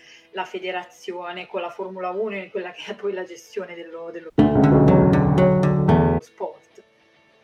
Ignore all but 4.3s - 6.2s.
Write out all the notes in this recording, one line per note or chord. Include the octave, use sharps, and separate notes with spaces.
D2 D3 A3
C#2 C#3
D3
B1 B2
E2 F#3
D3
F#3
D3
E2 A3